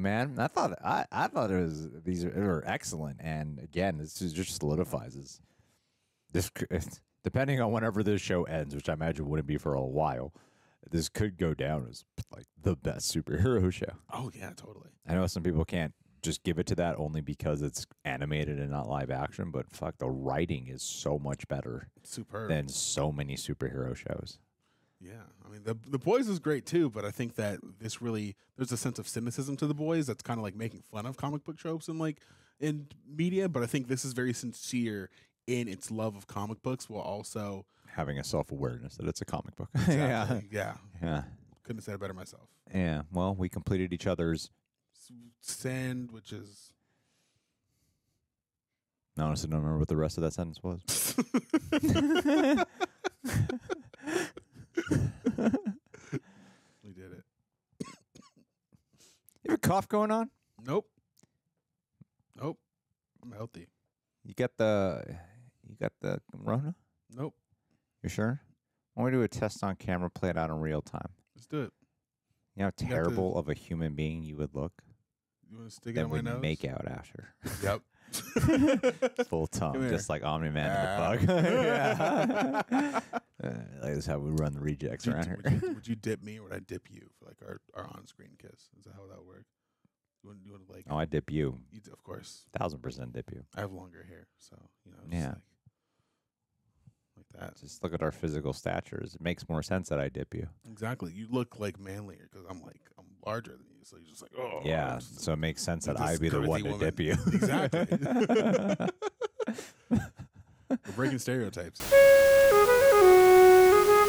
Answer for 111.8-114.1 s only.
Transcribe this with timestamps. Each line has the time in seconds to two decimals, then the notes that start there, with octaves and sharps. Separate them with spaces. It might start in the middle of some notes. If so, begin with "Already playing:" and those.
111.91 C#5
112.51 G#4
112.67 B4
112.81 C#5
112.92 G#4
113.01 F#4
113.72 G#4
113.87 G#4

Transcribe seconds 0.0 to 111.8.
man? I thought I, I thought it was these are, excellent, and again, this is just solidifies this. This depending on whenever this show ends, which I imagine wouldn't be for a while. This could go down as like the best superhero show. Oh yeah, totally. I know some people can't just give it to that only because it's animated and not live action, but fuck, the writing is so much better Superb. than so many superhero shows. Yeah, I mean the the boys is great too, but I think that this really there's a sense of cynicism to the boys that's kind of like making fun of comic book tropes and like in media, but I think this is very sincere in its love of comic books while also Having a self awareness that it's a comic book. yeah. Yeah, Yeah. couldn't have said it better myself. Yeah. Well, we completed each other's. S- Sand, which is I honestly don't remember what the rest of that sentence was. we did it. You have a cough going on? Nope, nope, I'm healthy. You got the. You got the Rona? Nope, You sure? Why don't we do a test on camera, play it out in real time? let's do it. You know how to- terrible of a human being you would look? You want to stick it Then on my we nose? make out after. Yep. Full tongue, just like Omni Man Ah. and the bug. yeah. Uh, like this how we run the rejects Would around you, here. would, you, would you dip me or would I dip you for like our, our on screen kiss? Is that how that would work? You want, you want to like, Oh, I dip you. you, of course. Thousand percent dip you. I have longer hair, so you know, Yeah. like, like that. Just look at our physical statures. It makes more sense that I dip you. Exactly. You look like manlier because I'm like I'm larger than you, so you're just like, oh, yeah. Just- So it makes sense that I be the one to woman. dip you. Exactly. We're breaking stereotypes